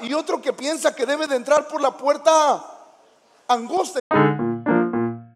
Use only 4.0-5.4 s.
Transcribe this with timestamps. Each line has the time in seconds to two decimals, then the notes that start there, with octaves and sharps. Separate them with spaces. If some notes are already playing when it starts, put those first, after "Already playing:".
4.11 D3 G#3 D#4
4.39 A#2
4.66 F3 A#3 D4
4.93 A#2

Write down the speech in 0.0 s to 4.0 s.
Y otro que piensa que debe de entrar por la puerta angosta.